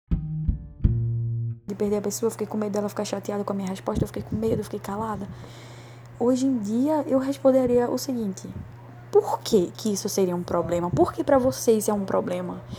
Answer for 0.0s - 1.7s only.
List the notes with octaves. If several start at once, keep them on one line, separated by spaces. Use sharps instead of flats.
D#3
D3
A#2